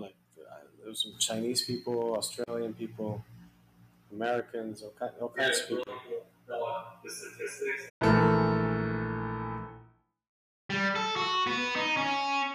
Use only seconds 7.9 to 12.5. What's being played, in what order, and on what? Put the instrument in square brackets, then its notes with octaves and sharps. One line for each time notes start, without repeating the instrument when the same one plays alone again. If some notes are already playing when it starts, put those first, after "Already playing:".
[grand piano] A#1 E3 A3 A4 A#4
[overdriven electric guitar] G3
A4
F#4
B3
D#4
C#4